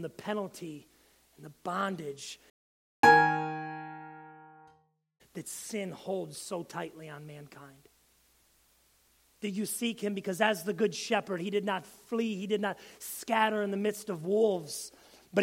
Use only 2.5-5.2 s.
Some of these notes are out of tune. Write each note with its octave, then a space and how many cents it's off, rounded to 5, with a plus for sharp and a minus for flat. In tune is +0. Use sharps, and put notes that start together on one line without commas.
D#3 +5 A#4 +0 G#5 +0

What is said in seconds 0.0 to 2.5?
the penalty and the bondage